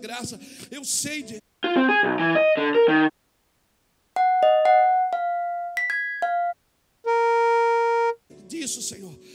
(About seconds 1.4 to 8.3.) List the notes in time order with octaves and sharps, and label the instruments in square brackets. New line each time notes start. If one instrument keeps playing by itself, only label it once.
[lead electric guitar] F4
C4
G#4
B1
E3
D#5
D3
A#4
D#3
[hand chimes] F#5
D#5
F#5
F5
B6
G#6
F5
[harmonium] A#4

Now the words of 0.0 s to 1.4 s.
graça, eu sei